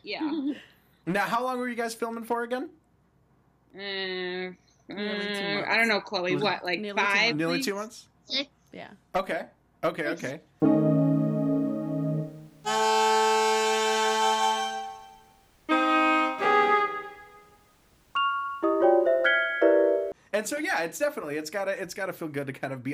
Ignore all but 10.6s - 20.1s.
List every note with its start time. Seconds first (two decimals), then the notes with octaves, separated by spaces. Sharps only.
10.62 D#3 A3 C#4 D#5
12.67 A3 A4 G5
15.69 C4 D#4
16.41 B3 C#4 G4 G#4
18.15 C#6 F6 F7
18.63 E4 G4 D#5 D#6
18.80 F4 F#4 C#5 D5 G5
19.06 C5 E5
19.24 F6 F#6 G#6 B6 C#7 G7
19.61 E4 G4 A#4 B4 D5 E5